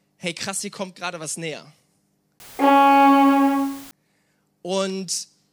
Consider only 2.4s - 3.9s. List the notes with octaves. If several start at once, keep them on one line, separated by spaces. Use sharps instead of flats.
C#4